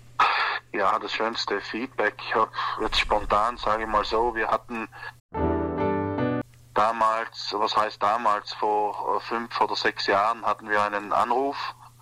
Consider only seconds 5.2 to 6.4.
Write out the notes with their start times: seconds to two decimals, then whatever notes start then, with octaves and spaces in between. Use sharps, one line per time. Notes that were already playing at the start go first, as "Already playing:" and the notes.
5.34 E2 G3 D4 A4
5.76 G2 G3 D4 A4
6.18 B2 B3 D4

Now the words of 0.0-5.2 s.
Ja, das schönste Feedback, ich hab jetzt spontan, sage ich mal so, wir hatten